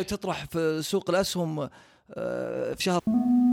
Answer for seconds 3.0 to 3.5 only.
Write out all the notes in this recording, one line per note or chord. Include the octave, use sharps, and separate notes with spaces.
A3
B3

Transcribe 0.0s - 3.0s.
تطرح في سوق الأسهم آه، في شهر